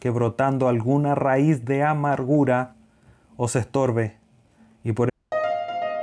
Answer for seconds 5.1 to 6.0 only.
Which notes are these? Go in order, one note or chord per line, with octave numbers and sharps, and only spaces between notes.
D#5
F5
F5
D#5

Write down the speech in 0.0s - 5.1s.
que brotando alguna raíz de amargura os estorbe y por